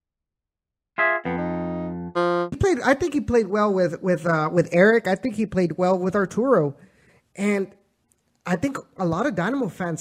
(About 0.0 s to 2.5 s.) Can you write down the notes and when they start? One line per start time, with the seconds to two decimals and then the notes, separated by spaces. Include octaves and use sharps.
0.98 F4 G#4 E5
1.25 F2 B3
1.38 D#4
2.16 F3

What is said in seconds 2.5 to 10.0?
played. I think he played well with with uh, with Eric. I think he played well with Arturo, and I think a lot of Dynamo fans